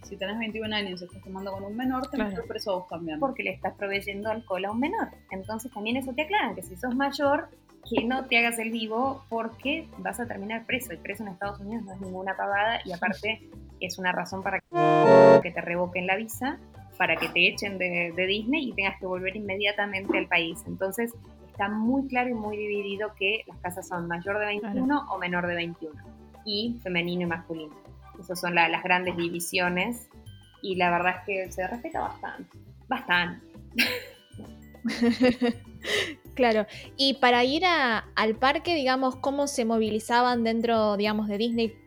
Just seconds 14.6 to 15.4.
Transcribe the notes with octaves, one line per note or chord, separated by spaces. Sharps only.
D#3 F4
C#3 F#3 A3 A#4 A5